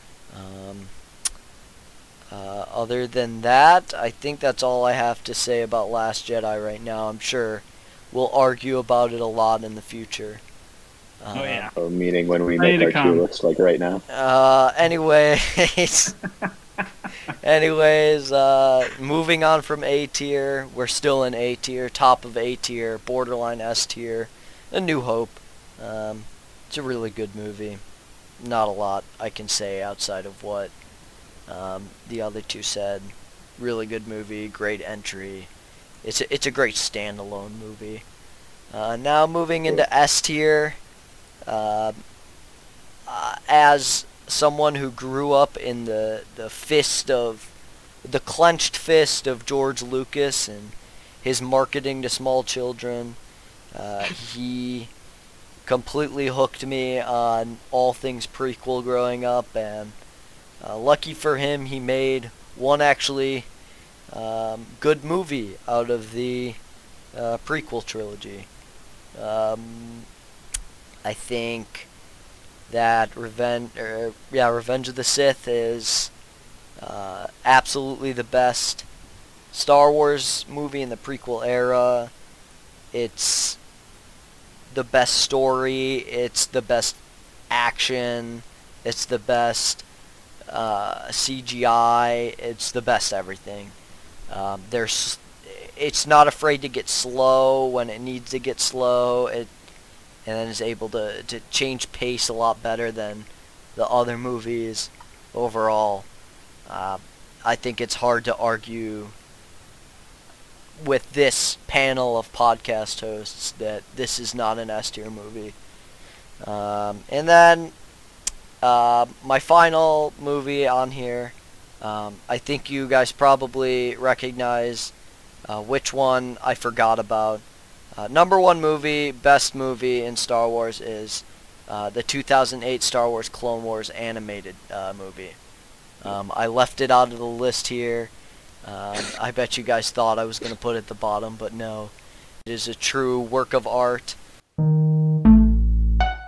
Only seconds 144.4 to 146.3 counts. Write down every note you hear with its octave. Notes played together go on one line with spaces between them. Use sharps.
D#3
A1 A3
F#5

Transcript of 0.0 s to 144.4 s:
Um, uh, other than that, I think that's all I have to say about Last Jedi right now. I'm sure we'll argue about it a lot in the future. Oh yeah. Or meaning when we Ready make our come. tier list, like right now. Uh, anyways, anyways, uh, moving on from A tier, we're still in A tier, top of A tier, borderline S tier, A New Hope. Um, it's a really good movie. Not a lot I can say outside of what um, the other two said. Really good movie, great entry. It's a, it's a great standalone movie. Uh, now moving into S tier. Uh, uh, as someone who grew up in the the fist of the clenched fist of George Lucas and his marketing to small children, uh, he completely hooked me on all things prequel growing up, and uh, lucky for him, he made one actually um, good movie out of the uh, prequel trilogy. Um, I think that Revenge, er, yeah, Revenge of the Sith is uh, absolutely the best Star Wars movie in the prequel era. It's the best story. It's the best action. It's the best uh, CGI. It's the best everything. Um, there's, it's not afraid to get slow when it needs to get slow. It and then is able to, to change pace a lot better than the other movies overall. Uh, I think it's hard to argue with this panel of podcast hosts that this is not an S tier movie. Um, and then uh, my final movie on here, um, I think you guys probably recognize uh, which one I forgot about. Uh, number one movie, best movie in Star Wars is uh, the 2008 Star Wars Clone Wars animated uh, movie. Um, I left it out of the list here. Um, I bet you guys thought I was going to put it at the bottom, but no. It is a true work of art.